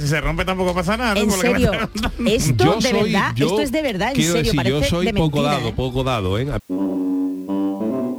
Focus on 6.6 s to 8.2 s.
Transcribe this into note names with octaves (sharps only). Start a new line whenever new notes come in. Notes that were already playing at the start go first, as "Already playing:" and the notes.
F#2
G2
F#2
G2
A2
C3
B2